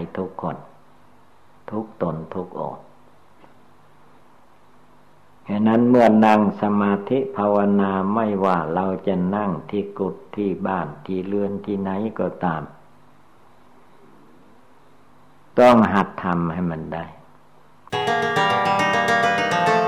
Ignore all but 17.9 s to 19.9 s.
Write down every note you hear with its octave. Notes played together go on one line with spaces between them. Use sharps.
B2 G#4
A#3
A#3
G3 A#4
B2
G3
D#4
A#3
A#3
A#3 B4
D#4
F3
A3 A4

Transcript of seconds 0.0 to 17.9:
ทุกคนทุกตนทุกอกฉะนั้นเมื่อนั่งสมาธิภาวนาไม่ว่าเราจะนั่งที่กุฏที่บ้านที่เรือนที่ไหนก็ตามต้องหัดทำให้มันได้